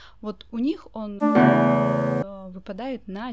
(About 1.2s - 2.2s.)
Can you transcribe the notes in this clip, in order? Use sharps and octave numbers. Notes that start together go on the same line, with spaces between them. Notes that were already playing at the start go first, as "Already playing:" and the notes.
Already playing: A3 D4
E2 C#3 E3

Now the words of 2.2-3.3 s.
э, выпадает на